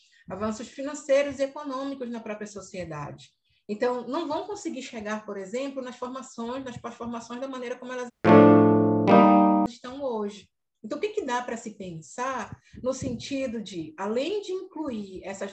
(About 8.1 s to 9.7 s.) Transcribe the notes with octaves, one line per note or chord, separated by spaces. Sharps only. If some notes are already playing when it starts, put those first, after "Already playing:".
A2 F3 A3 D4
G3 A#3 D#4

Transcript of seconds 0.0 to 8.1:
a, avanços financeiros e econômicos na própria sociedade. Então, não vão conseguir chegar, por exemplo, nas formações, nas pós-formações da maneira como elas